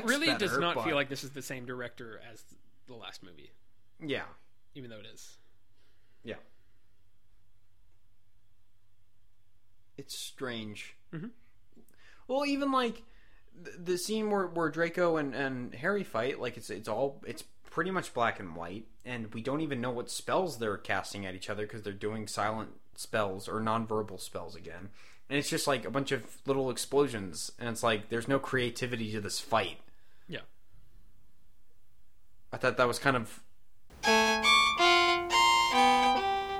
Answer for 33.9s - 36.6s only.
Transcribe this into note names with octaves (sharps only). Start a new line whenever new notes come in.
A3 G#5
C#6 D6
F4 F#5
A#5 C6
B3 G5
G4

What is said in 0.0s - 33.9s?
It really better, does not but- feel like this is the same director as the last movie, Yeah, even though it is. yeah. It's strange. Mm-hmm. Well, even like the, the scene where, where Draco and, and Harry fight, like it's it's all it's pretty much black and white, and we don't even know what spells they're casting at each other because they're doing silent spells or nonverbal spells again, and it's just like a bunch of little explosions, and it's like there's no creativity to this fight. Yeah. I thought that was kind of